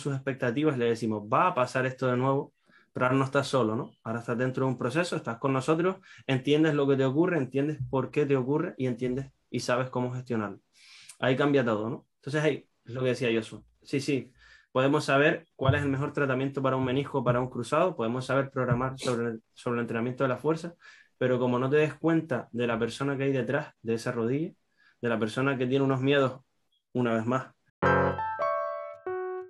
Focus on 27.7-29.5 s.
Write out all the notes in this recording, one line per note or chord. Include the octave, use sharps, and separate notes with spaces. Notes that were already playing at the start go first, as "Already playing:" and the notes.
F#2 C#3 B4 C5 E6 G6
A5
D5 E5 C#6
F#4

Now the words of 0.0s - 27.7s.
sus expectativas, le decimos, va a pasar esto de nuevo, pero ahora no estás solo, ¿no? Ahora estás dentro de un proceso, estás con nosotros, entiendes lo que te ocurre, entiendes por qué te ocurre y entiendes y sabes cómo gestionarlo. Ahí cambia todo, ¿no? Entonces ahí es lo que decía yo. Sí, sí, podemos saber cuál es el mejor tratamiento para un menisco, para un cruzado, podemos saber programar sobre el, sobre el entrenamiento de la fuerza, pero como no te des cuenta de la persona que hay detrás de esa rodilla, de la persona que tiene unos miedos, una vez más,